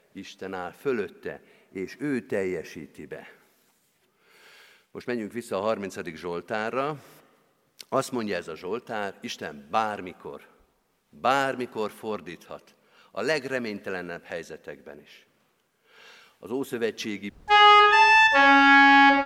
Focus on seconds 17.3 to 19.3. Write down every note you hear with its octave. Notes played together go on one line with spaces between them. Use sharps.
G#4
A5
C#4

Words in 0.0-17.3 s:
Isten áll fölötte, és ő teljesíti be. Most menjünk vissza a 30. Zsoltárra. Azt mondja ez a Zsoltár, Isten bármikor, bármikor fordíthat, a legreménytelenebb helyzetekben is. Az Ószövetségi